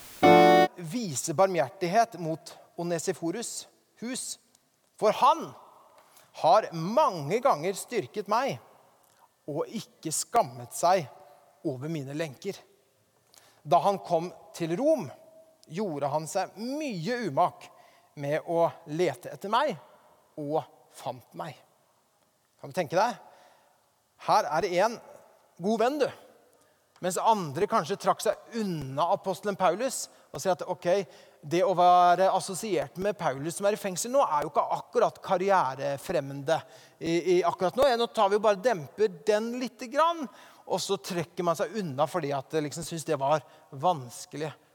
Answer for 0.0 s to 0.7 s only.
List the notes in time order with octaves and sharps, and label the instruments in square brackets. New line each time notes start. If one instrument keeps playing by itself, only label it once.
[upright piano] F3 A3 D4 F4 [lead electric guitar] F#4